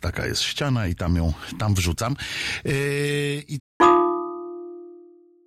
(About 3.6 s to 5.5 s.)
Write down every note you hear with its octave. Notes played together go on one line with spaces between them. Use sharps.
D#4 F4 F5 D6 D#6